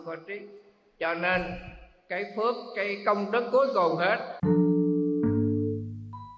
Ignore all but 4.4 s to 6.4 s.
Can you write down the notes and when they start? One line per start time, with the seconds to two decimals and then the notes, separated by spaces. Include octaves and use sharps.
4.43 F3 F#3 D4 A4
5.23 G#1 A#3
6.13 B5